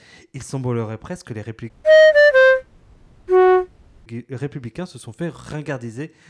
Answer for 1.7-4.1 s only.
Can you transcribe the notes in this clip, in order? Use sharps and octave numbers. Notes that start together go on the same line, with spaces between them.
D#5
D5
C5
F#4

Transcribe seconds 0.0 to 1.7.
Il semblerait presque que les